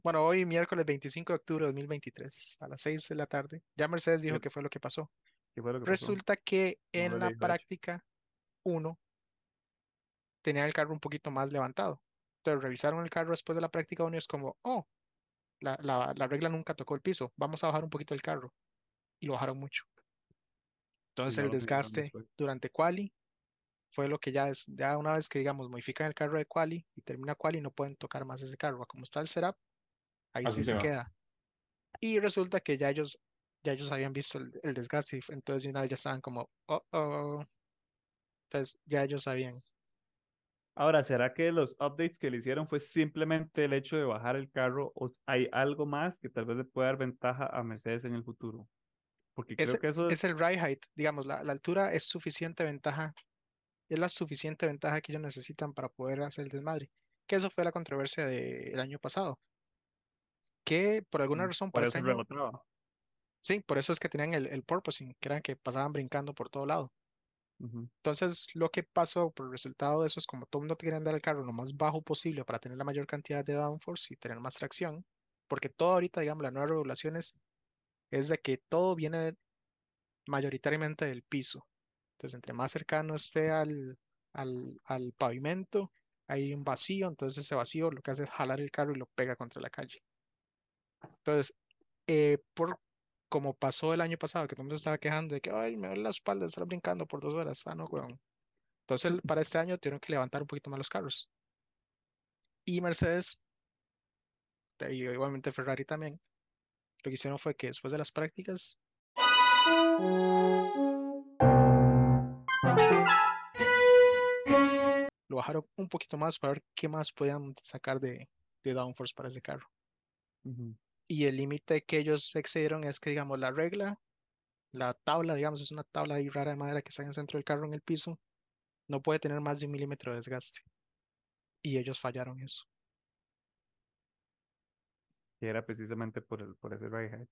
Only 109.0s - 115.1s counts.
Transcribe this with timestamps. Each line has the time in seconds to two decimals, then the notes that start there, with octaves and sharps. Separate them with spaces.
109.19 B5 D#6 F#6
109.67 E4
109.99 F#3 G#4
110.76 C#4
111.40 C2 B2 C5 G5
112.48 C6 G6
112.63 C3 F3 B3
112.77 A4 F#5 G#5 A#5 D#7
112.90 F3 G4 C7
113.05 G#5 A5 B5 E6 F6 B6
113.58 B4
114.49 C#4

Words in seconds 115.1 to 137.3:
lo bajaron un poquito más para ver qué más podían sacar de, de downforce para ese carro. ujú. Y el límite que ellos excedieron es que, digamos, la regla, la tabla, digamos, es una tabla ahí rara de madera que está en el centro del carro en el piso, no puede tener más de un milímetro de desgaste. Y ellos fallaron eso. que era precisamente por, el, por ese ride height.